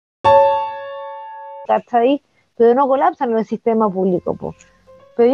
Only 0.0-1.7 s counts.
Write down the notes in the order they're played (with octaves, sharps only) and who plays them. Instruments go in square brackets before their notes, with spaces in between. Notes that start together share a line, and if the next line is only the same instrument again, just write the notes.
[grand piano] C#5 A5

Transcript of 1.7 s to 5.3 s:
¿cachai? Pero no colapsan en el sistema público, po. Pero